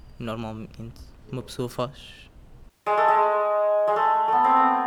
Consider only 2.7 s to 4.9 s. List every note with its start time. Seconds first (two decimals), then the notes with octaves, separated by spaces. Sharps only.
2.86 G#3
2.97 A3
3.08 G#3
3.87 G#3
3.96 A3
4.28 A3 B3
4.44 C4
4.56 B3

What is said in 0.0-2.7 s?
normalmente uma pessoa faz,